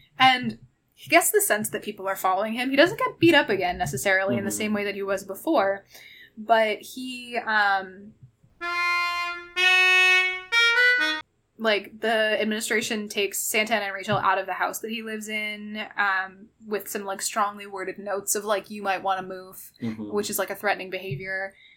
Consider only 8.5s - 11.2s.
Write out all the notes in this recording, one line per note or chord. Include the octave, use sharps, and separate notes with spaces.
F4
F#4
A#4
B4
D#4